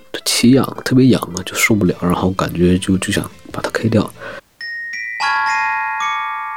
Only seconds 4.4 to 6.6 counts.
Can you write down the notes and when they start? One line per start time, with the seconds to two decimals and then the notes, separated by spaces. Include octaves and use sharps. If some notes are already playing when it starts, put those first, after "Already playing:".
4.61 A#6
4.93 B6 D7
5.20 G#5 A5 B5 C#6 F6 G#6
5.46 A5 A#6 C7 D#7
6.00 D6 C#7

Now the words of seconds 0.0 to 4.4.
起痒，特别痒啊，就受不了，然后感觉就就想把它 K 掉。